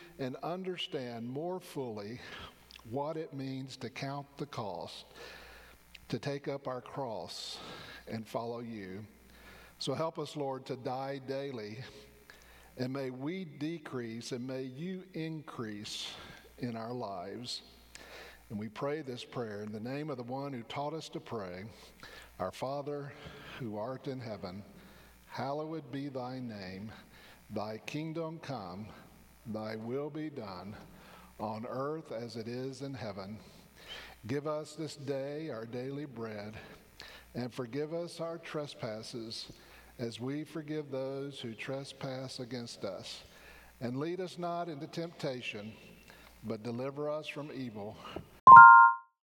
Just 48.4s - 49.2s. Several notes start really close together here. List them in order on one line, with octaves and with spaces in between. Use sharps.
C6 A#5 F6